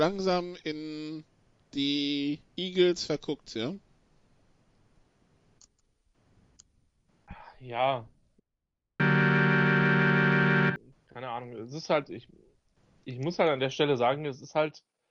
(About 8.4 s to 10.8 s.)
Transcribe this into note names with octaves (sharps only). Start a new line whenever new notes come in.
D3 F#3 A#3 G4